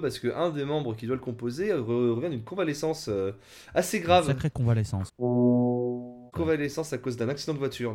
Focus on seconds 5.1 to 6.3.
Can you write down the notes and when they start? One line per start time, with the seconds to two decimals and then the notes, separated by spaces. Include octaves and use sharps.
5.21 B2